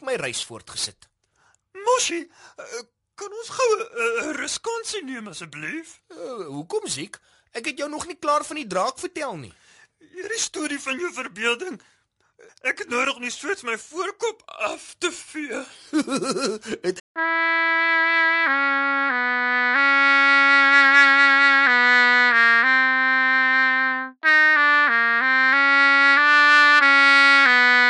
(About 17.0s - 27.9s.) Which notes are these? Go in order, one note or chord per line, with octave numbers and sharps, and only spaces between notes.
E4
C#4
B3
C#4
B3
A#3
C4
D#4
D4
A#3
C4
C#4
D4
C#4
B3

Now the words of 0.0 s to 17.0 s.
my reis voortgesit. Moshi, uh, kan ons gou 'n uh, ruskansie neem asseblief? Uh, hoekom siek? Ek het jou nog nie klaar van die draak vertel nie. Hierdie storie van jou verbeelding. Ek het nodig om die sweet my voorkop af te vee. het